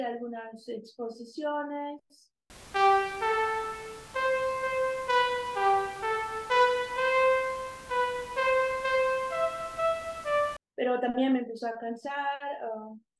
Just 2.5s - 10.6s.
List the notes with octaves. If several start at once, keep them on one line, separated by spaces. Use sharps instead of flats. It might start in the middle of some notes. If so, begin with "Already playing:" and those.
G4
A4
C5
C5
B4
G4
A4
B4
C5
B4
C5
C5
E5
E5
D5